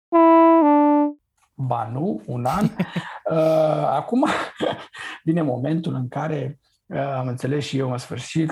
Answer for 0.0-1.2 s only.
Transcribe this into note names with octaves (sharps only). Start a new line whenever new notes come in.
E4
D4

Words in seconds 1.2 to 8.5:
Ba nu, un an. Acum vine momentul în care am înțeles și eu în sfârșit